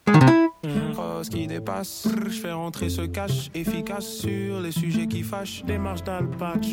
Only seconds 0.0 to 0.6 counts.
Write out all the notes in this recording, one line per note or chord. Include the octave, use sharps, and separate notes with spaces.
G#3
D#3
C3
E4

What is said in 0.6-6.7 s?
mm crosse qui dépasse. Je fais rentrer ce cash efficace sur les sujets qui fâchent. Démarche d'alpatch,